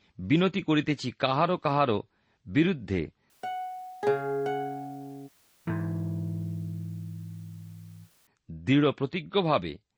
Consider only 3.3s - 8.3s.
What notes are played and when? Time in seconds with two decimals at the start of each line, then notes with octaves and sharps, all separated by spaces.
3.43 F#5
4.03 C#3 G#4
4.46 F#5
5.67 G#2 E3